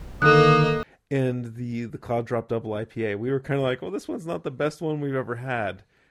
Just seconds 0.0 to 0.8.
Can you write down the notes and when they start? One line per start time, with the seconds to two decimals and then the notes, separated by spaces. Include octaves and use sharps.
0.22 D3 D#3 A#3 A4 D#5 D#6 F#6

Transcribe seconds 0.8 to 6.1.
And the the Cloud Drop Double IPA, we were kind of like, well, this one's not the best one we've ever had.